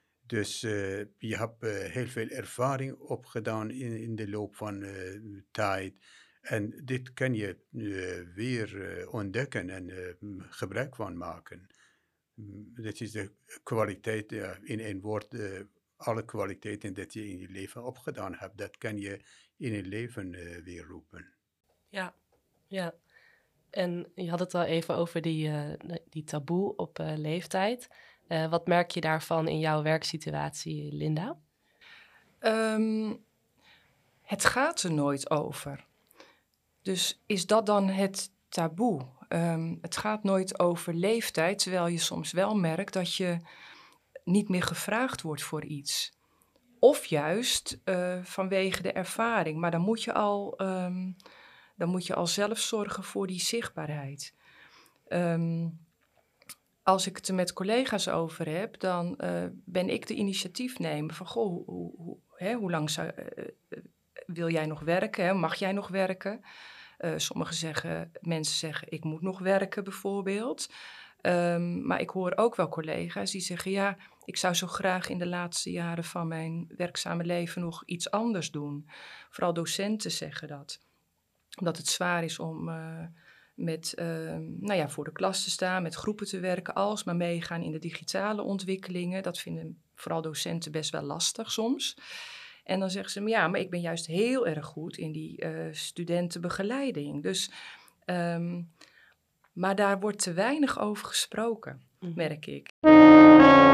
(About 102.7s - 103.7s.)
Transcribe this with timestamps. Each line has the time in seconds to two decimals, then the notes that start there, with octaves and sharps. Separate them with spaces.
102.85 F2 D3 D#4
103.39 C#4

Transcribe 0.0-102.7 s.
Dus je hebt heel veel ervaring opgedaan in, in de loop van tijd. En dit kan je weer ontdekken en gebruik van maken. Dit is de kwaliteit, in één woord, alle kwaliteiten dat je in je leven opgedaan hebt, dat kan je in je leven weer roepen. Ja, ja. En je had het al even over die, die taboe op leeftijd. wat merk je daarvan in jouw werksituatie, Linda? Um, het gaat er nooit over. Dus is dat dan het taboe? Um, het gaat nooit over leeftijd, terwijl je soms wel merkt dat je niet meer gevraagd wordt voor iets. Of juist uh, vanwege de ervaring. Maar dan moet, je al, um, dan moet je al zelf zorgen voor die zichtbaarheid. Um, als ik het er met collega's over heb, dan uh, ben ik de initiatiefnemer van goh, hoe, hoe, hè, hoe lang zou, uh, wil jij nog werken? Hè? Mag jij nog werken? sommigen zeggen, mensen zeggen ik moet nog werken bijvoorbeeld. Ehm, maar ik hoor ook wel collega's die zeggen: ja, ik zou zo graag in de laatste jaren van mijn werkzame leven nog iets anders doen. Vooral docenten zeggen dat. Omdat het zwaar is om met, uh, nou ja, voor de klas te staan, met groepen te werken, alsmaar meegaan in de digitale ontwikkelingen. Dat vinden vooral docenten best wel lastig soms. En dan zeggen ze: ja, maar ik ben juist heel erg goed in die uh, studentenbegeleiding. Dus. Um, maar daar wordt te weinig over gesproken, mm. merk ik.